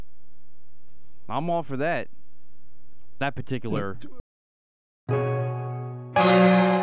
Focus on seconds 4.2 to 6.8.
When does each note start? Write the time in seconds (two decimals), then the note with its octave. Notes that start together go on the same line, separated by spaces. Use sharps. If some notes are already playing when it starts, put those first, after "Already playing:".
5.09 B2 G#4 C#5
6.16 A#2 F3 F#3 F4 D5 G#5